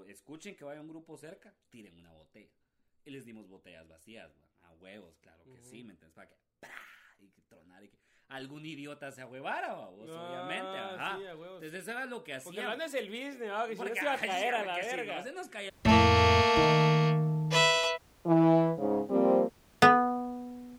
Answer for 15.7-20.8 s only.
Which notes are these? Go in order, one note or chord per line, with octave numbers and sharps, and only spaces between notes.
F2 A2 A3 A#3
D#3
B4 E5
E3
G#2 C#3
F3 G3 A#3 C4
B3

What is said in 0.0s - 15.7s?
escuchen que vaya un grupo cerca, tiren una botella. Y les dimos botellas vacías, va. A huevos, claro que sí, ¿me entiendes? Para que, ¡pra! Y que tronar y que algún idiota se ahuevara, va, vos, Ah, obviamente, ajá. sí, a huevos. Entonces, eso era lo que Porque hacían. lo es el business, ¿no? Que si no Porque, se iba a caer a la porque si verga. no se nos cae